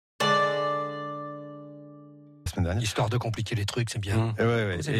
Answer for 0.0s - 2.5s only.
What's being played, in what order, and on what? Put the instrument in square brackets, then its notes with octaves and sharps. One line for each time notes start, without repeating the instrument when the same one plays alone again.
[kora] D3 G#3 A4 [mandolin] D5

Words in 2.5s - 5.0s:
semaine dernière. Histoire de compliquer les trucs, c'est bien. Et, ouais, ouais. Bien.